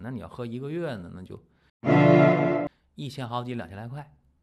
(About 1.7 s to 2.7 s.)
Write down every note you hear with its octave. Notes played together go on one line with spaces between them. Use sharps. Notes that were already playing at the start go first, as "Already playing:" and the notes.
B2 D3 F3 F4 E5 F5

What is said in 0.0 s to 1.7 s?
那你要喝一个月呢，那就。